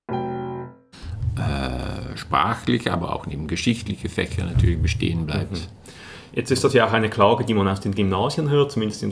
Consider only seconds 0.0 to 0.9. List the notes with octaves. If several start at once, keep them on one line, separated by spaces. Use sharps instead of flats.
F1 F#3 G5